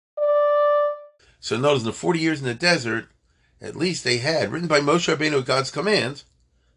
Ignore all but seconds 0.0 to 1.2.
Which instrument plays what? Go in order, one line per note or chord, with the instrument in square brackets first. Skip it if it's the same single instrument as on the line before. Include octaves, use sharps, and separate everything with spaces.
[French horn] D5